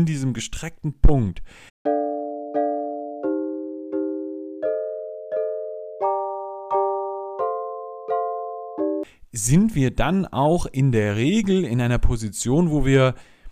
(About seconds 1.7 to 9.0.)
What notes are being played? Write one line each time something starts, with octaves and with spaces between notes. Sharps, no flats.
D4 A4 D5 F5
D4 A4 D5 F5
D#4 G4 C5
D#4 G4 C5
A4 C5 D#5
A4 C5 D#5
G4 D5 G5 A#5 D6
G4 D5 G5 A#5 D6
A4 C5 F5 C6
A4 C5 F5 C6
D#4 G4 D5